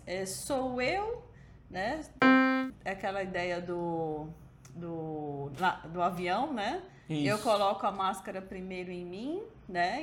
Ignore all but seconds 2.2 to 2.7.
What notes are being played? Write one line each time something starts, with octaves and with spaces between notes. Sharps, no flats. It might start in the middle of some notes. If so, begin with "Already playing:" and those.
C4